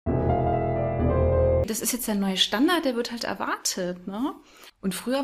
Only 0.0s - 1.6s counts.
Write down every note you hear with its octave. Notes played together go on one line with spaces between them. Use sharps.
E1 E2 C3 E3 E5
F5
F5
E5
D5
E1 E2 C3 E3 D5
C5
C5